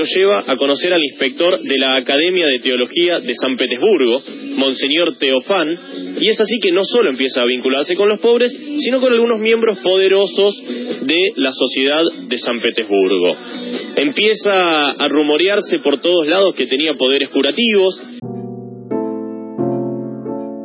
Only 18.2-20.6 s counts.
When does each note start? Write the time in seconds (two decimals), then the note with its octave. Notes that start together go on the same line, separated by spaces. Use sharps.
18.22 B2 G3 A#3
18.90 A3 C4 E4 A4
19.58 C3 F3 A3 C#4 F4
20.25 A3 C#4 F4 A4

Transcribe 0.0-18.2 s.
lleva a conocer al inspector de la Academia de Teología de San Petersburgo, Monseñor Teofán, y es así que no solo empieza a vincularse con los pobres, sino con algunos miembros poderosos de la sociedad de San Petersburgo. Empieza a rumorearse por todos lados que tenía poderes curativos,